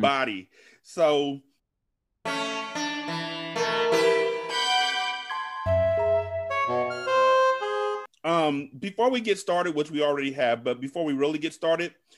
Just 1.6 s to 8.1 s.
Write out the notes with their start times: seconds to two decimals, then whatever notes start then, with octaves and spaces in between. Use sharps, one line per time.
2.25 A3 C#4
2.75 D4
3.08 E3
3.56 B2 A3 A#4
3.92 E4 G4 B4
4.51 F#5 B5 D6 G6
5.30 A5 C6 G#6
5.66 F#2 E5
5.97 G#4 A#5
6.50 C#5
6.68 B2
6.90 F6
7.07 C5
7.61 G#4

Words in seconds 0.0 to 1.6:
Mhm. body. So